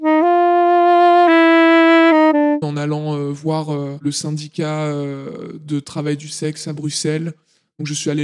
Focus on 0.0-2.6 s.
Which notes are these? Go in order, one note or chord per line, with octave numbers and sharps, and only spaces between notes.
D#4
F4
E4
D#4
D4